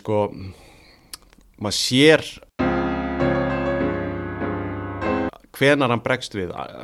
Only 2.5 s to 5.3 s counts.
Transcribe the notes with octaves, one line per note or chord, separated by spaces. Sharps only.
C#2 C#3 F3 C4
C#2 C#3 F3 C4 C#5
C#5
C5
C#5
G2 F3 G#3 C#4
G2 F3 G#3 C#4
E2 E3 G#3 C4 C5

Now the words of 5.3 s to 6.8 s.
hvenar hann bregst við